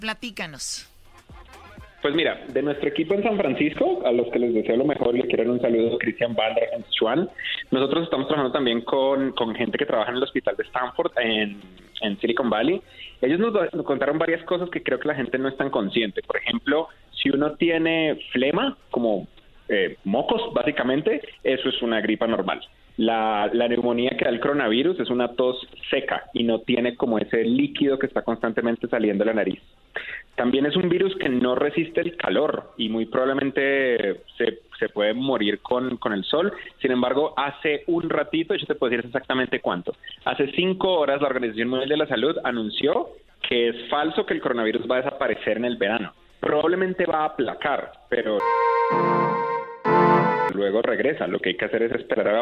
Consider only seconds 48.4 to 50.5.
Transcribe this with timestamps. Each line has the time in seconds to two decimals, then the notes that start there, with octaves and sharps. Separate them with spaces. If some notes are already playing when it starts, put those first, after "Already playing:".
Already playing: A#4 C5
48.90 D3 F3 A3 C4
49.85 D3 F3 A3 C4 A4 B4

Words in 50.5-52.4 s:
luego regresa. Lo que hay que hacer es esperar a la